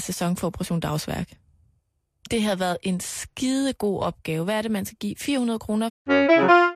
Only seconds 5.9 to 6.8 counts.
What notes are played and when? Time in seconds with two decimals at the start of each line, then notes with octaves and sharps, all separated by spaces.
6.08 F#2 C#4
6.28 E4
6.37 C#3 F#3
6.48 F4